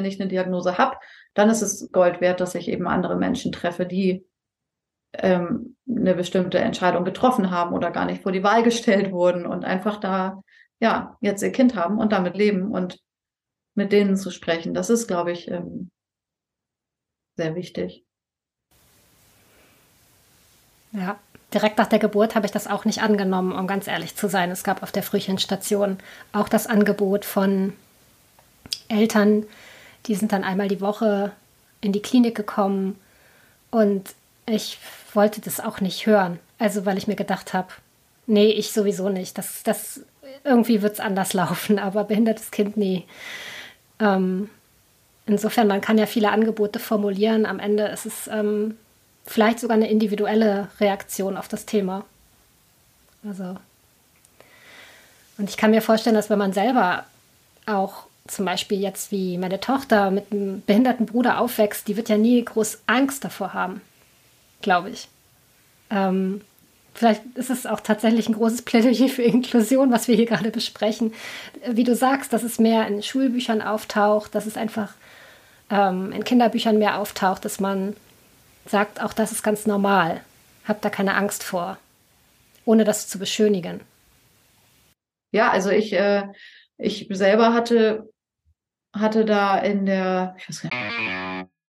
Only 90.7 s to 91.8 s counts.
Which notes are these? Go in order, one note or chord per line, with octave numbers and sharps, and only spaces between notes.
B2
G#2
A#3
A2
F#2